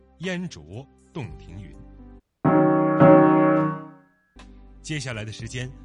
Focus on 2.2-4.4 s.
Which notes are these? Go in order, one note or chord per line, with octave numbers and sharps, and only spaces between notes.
D#3 F#3 C#4
D#3 F#3 C#4